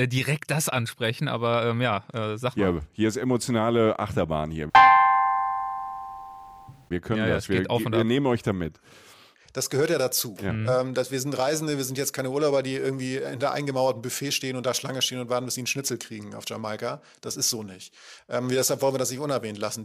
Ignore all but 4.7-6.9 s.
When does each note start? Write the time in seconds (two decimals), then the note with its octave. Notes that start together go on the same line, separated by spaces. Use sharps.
4.75 G5 A5 C6